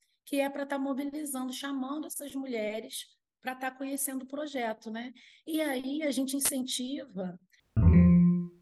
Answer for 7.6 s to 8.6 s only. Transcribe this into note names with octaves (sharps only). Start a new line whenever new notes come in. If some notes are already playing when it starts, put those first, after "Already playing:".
A2
E2
F#3
F3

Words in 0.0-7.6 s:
que é para estar mobilizando, chamando essas mulheres para estar tá conhecendo o projeto, né? E aí a gente incentiva